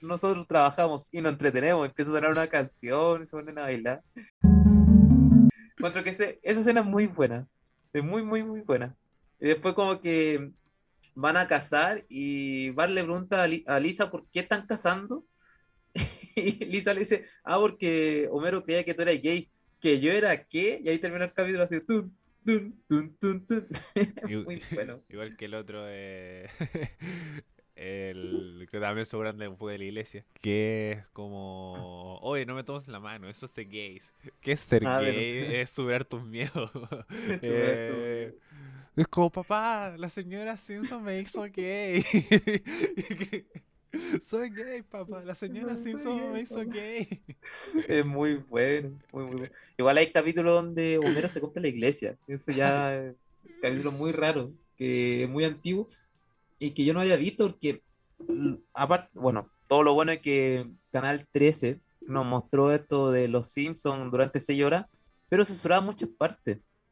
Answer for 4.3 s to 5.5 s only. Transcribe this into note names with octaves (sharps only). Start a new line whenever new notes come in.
D#2 F#3 G#3
F#3 G#3
D#2
G3 A3
D3
A#3 C4
D3 A3 B3